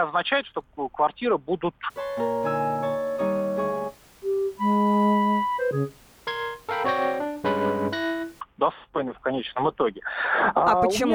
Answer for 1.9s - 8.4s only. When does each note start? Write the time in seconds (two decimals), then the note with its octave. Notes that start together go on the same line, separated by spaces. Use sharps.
1.96 B4 C#5 A5 C6
2.17 A#2 A#4
2.43 D3 D#4 G#5 E6
2.82 C#5 A5
3.18 D#2 G3 D#4 C#5 D#6
3.56 D2 G#4 C#6
4.23 G4
4.60 G#3 B5
5.59 B4 C5
5.72 C#3 G#4
6.27 A#4 C6 G#6
6.69 A4 A#4 F5 G5 B5
6.84 C4 F#4 C#5 D5 G5 A#6
7.20 D4
7.44 G2 G#3 C#4 B4 B5
7.92 E4 F#6 A#6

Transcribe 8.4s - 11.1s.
достойны в конечном итоге. А, а почему?